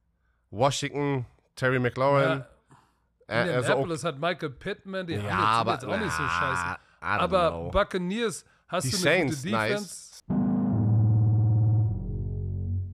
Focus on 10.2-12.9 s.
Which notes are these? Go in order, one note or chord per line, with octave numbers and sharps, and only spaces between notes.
E3 G3 B3
F#2 A2
F#1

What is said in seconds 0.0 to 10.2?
Washington, Terry McLaurin. Ja, äh, also Indianapolis hat Michael Pittman, die Ja, haben jetzt, aber- auch nicht so scheiße. Aber know. Buccaneers, hast die du eine Saints, gute Defense? nice.